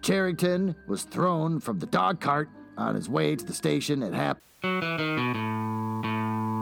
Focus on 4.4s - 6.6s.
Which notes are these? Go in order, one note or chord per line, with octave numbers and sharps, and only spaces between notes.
F#3
E3
D#3
B2
A2
A2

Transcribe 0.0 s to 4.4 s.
Charrington was thrown from the dog cart on his way to the station at half